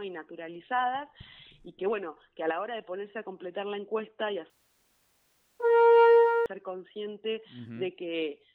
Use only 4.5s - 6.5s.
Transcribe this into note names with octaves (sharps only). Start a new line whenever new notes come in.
A#4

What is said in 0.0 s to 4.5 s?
y naturalizadas, y que bueno, que a la hora de ponerse a completar la encuesta y a